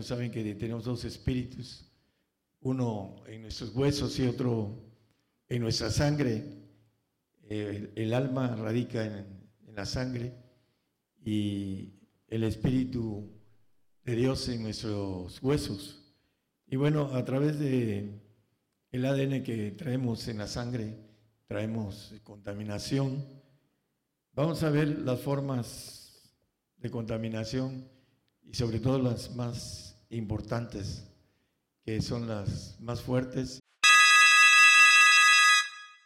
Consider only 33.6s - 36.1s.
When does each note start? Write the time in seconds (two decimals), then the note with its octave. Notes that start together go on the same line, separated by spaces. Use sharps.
33.84 D#6 G#6 B6 E7